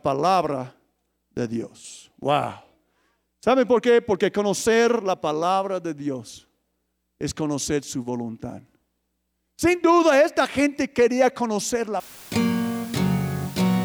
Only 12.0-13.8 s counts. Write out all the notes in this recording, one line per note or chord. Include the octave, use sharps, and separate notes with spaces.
A#2 F#3 A#3
F2 C#3 F#3
A#2 F#3 B3 F#4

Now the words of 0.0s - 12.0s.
palabra de Dios. Wow. ¿Saben por qué? Porque conocer la palabra de Dios es conocer su voluntad. Sin duda, esta gente quería conocer la